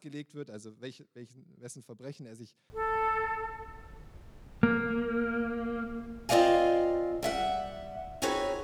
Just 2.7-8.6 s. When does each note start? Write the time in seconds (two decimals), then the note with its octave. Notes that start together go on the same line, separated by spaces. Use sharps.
2.74 A4
4.63 A#3
6.29 C4 F4 D5 D#5 F5 G#5
7.23 G3 E5 F#5
8.22 C4 D#4 F#4 G#4 B4 C#5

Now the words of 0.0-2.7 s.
gelegt wird, also welche, welchen, wessen Verbrechen er sich